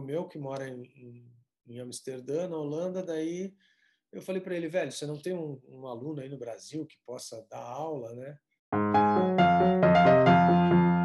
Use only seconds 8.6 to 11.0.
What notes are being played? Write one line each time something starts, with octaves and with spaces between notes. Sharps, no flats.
G#2
G#2 G#5
F#3
F2 F5
F#3
F2 D#5
F5
C3 D#5
F2 F5
F3
F2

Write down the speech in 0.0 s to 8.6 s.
meu que mora em, em, em Amsterdã, na Holanda, daí eu falei para ele, velho, você não tem um, um, aluno aí no Brasil que possa dar aula, né,